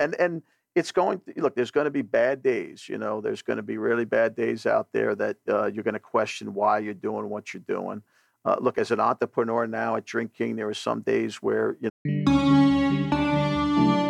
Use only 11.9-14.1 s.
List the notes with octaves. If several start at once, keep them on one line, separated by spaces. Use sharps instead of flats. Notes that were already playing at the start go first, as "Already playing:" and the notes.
D3 G3
D2 C#4
D3 G3
D2
D3 G3
D2 D4
D3 G3
D2
C#3 F#3 A3 E4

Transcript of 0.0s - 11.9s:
And and it's going. To, look, there's going to be bad days. You know, there's going to be really bad days out there that uh, you're going to question why you're doing what you're doing. Uh, look, as an entrepreneur now at Drink King, there were some days where you